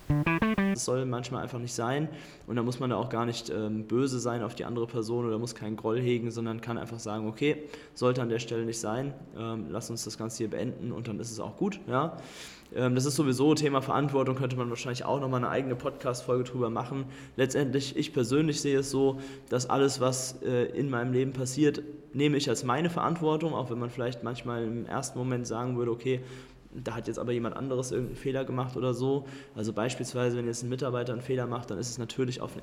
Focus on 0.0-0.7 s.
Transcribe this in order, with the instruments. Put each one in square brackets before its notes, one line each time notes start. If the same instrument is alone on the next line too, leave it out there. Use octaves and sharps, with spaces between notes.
[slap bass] D3
E3
A3
G3